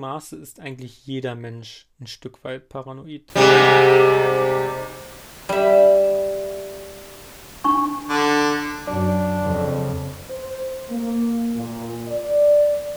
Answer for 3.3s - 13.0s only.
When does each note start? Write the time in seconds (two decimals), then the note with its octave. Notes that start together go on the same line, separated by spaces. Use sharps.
3.35 G#2 C3 G3
5.49 G3 E5
7.64 D4 C#6
8.09 D3
8.87 F#2 D4
9.43 F2 C#3
10.30 C5
10.90 A#3
11.56 A#2
12.08 D5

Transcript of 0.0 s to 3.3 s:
Maße ist eigentlich jeder Mensch ein Stück weit paranoid.